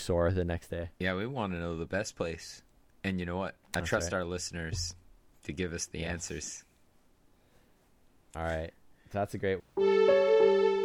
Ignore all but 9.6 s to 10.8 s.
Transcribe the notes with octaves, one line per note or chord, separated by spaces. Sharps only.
G3 A4
C#5
A4
G3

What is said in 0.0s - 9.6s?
sore the next day. Yeah, we want to know the best place. And you know what? I That's trust right. our listeners to give us the Yes. answers. All right. So that's a great